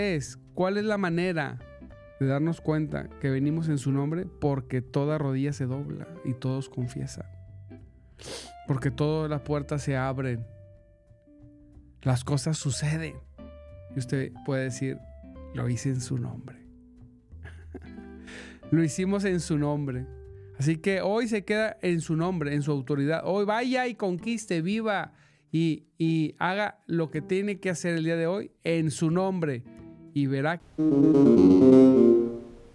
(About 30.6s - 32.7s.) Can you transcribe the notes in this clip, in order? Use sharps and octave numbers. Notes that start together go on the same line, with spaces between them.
D#3
C#3
D#3
C#3
A#2
F#2
F#2
C3
C3
A#2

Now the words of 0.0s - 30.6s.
es? ¿Cuál es la manera de darnos cuenta que venimos en su nombre? Porque toda rodilla se dobla y todos confiesan. Porque todas las puertas se abren. Las cosas suceden. Y usted puede decir, lo hice en su nombre. lo hicimos en su nombre. Así que hoy se queda en su nombre, en su autoridad. Hoy vaya y conquiste, viva y, haga lo que tiene que hacer el día de hoy en su nombre y verá